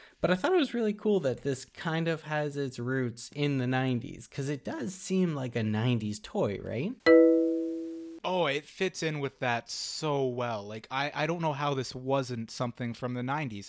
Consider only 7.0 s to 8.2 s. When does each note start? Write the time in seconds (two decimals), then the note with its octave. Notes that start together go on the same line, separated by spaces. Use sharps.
7.06 E4 B4 D#5